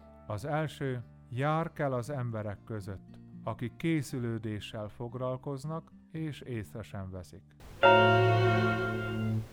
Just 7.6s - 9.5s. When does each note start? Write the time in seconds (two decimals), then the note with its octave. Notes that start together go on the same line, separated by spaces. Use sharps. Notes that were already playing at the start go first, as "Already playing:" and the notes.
7.83 A2 F3 F#4 C5 C#5 E5 F5 A#5